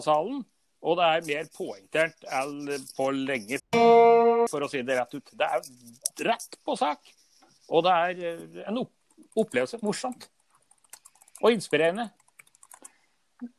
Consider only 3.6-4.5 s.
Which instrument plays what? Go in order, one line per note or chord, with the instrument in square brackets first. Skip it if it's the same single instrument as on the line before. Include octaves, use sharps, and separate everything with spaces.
[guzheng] A#3